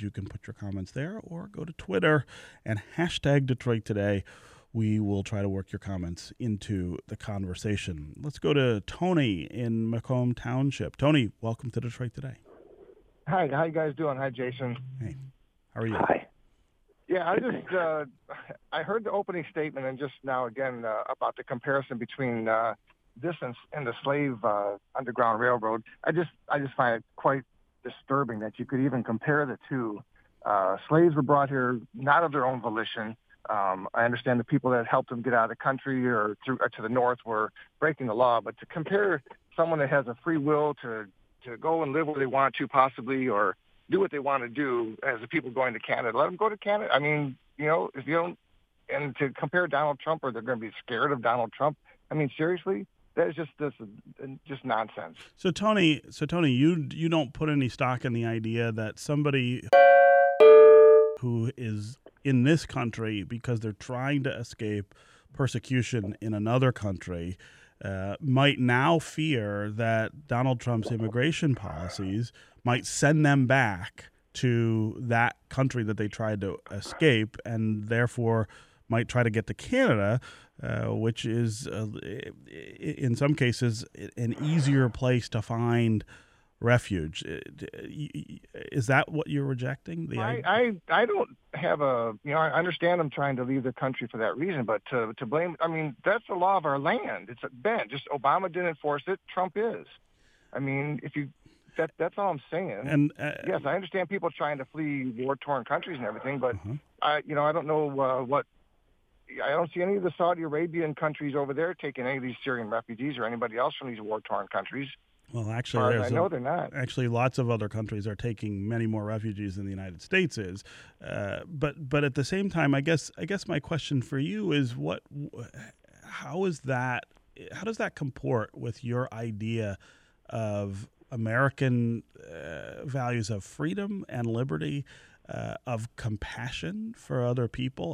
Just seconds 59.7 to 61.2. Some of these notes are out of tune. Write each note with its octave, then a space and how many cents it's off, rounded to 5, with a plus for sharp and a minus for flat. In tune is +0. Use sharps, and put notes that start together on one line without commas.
C#5 +0 F5 +25
A4 +5 D5 +40